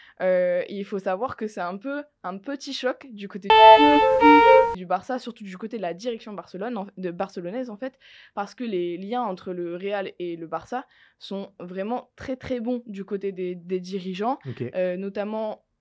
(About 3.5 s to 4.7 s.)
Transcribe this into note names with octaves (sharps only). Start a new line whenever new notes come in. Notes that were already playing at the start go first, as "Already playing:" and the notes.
Already playing: A4
E5 A5
D4
A4 C5
D4 A#4
A4 C5